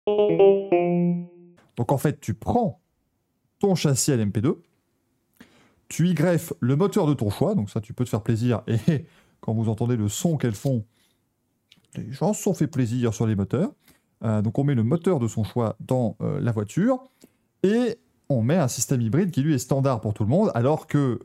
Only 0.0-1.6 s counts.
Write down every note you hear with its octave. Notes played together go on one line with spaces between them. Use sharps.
G#3
G#3
E3
G3
F3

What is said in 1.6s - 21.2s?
Donc en fait, tu prends ton châssis LMP2, tu y greffes le moteur de ton choix, donc ça tu peux te faire plaisir, et quand vous entendez le son qu'elles font, les gens se sont fait plaisir sur les moteurs. Euh, donc on met le moteur de son choix dans euh, la voiture, et on met un système hybride qui lui est standard pour tout le monde, alors que